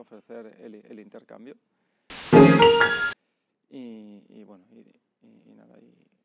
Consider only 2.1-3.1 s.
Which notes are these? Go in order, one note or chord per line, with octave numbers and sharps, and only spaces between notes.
D#3 F3 A3 C4 C#4 G#4
A#4 F7
F6 G#6